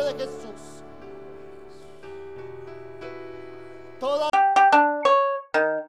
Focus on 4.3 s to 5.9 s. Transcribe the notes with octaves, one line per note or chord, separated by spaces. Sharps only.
G4
G4
D4
C#5
D#3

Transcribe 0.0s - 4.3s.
de Jesús. Toda